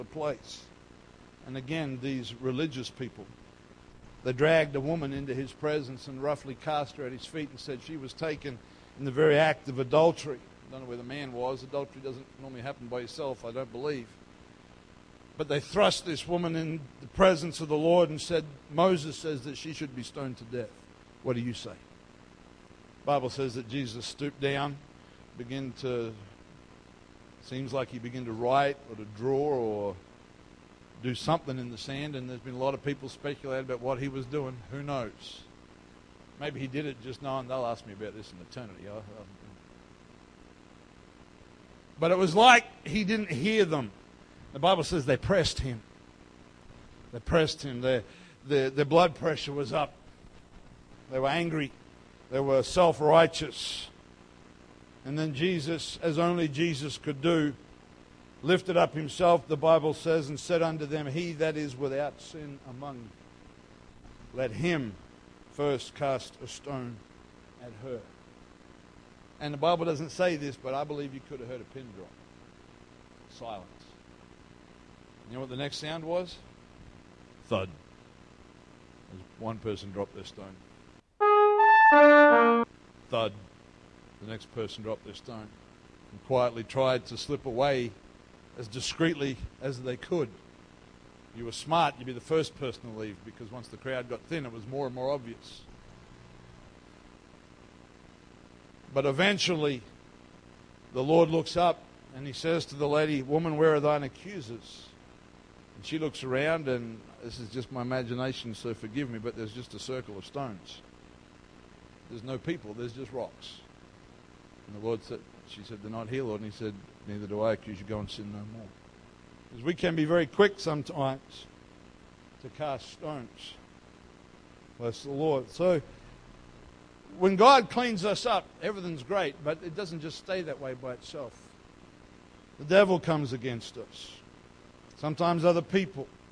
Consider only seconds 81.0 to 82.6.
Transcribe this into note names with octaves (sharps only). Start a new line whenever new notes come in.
G#4
A5
D4
A#3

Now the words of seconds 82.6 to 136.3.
Thud. The next person dropped their stone. And quietly tried to slip away as discreetly as they could. You were smart, you'd be the first person to leave because once the crowd got thin, it was more and more obvious. But eventually, the Lord looks up and he says to the lady, Woman, where are thine accusers? And she looks around, and this is just my imagination, so forgive me, but there's just a circle of stones. There's no people, there's just rocks. And the Lord said, She said, They're not here, Lord. And he said, Neither do I accuse you. Go and sin no more. Because we can be very quick sometimes to cast stones. Bless the Lord. So, when God cleans us up, everything's great, but it doesn't just stay that way by itself. The devil comes against us. Sometimes other people.